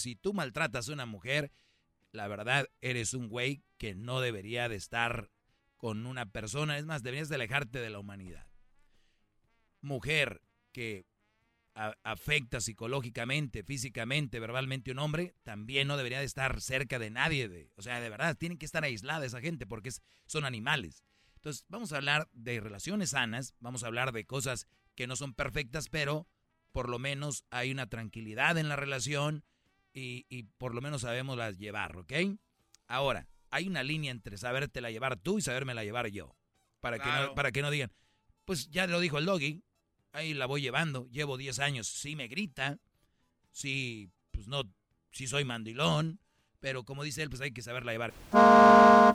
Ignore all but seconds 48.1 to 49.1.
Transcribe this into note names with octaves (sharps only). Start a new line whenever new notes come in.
G#3 A#3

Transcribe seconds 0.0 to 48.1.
Si tú maltratas a una mujer, la verdad eres un güey que no debería de estar con una persona. Es más, deberías de alejarte de la humanidad. Mujer que afecta psicológicamente, físicamente, verbalmente a un hombre, también no debería de estar cerca de nadie. De, o sea, de verdad, tienen que estar aislada esa gente porque son animales. Entonces, vamos a hablar de relaciones sanas, vamos a hablar de cosas que no son perfectas, pero por lo menos hay una tranquilidad en la relación y, por lo menos sabemos las llevar, ¿ok? Ahora, hay una línea entre sabértela llevar tú y sabérmela llevar yo. Para, que no, para que no digan, pues ya lo dijo el doggy, ahí la voy llevando, llevo 10 años, sí me grita, sí, pues no, sí soy mandilón, pero como dice él, pues hay que saberla llevar.